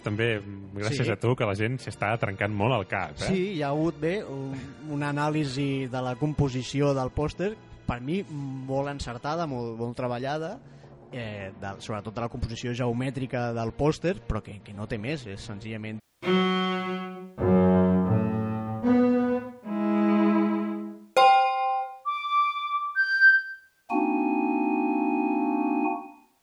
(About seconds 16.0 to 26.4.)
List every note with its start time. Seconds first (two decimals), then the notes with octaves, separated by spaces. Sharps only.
16.23 F#3
17.37 F#2
18.04 A2
18.83 B3
19.67 G#3 E4
21.17 C5 G5 C6
22.06 D6
22.96 G6
23.90 A#3 C4 D4 D#4 F#4 G#5